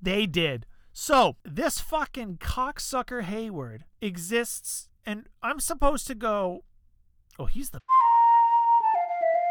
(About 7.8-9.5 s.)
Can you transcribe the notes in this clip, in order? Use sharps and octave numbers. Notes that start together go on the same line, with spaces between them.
C6
A#5
A5
F5
F5
E5
F5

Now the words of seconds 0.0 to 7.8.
they did. So this fucking cocksucker Hayward exists, and I'm supposed to go, "Oh, he's the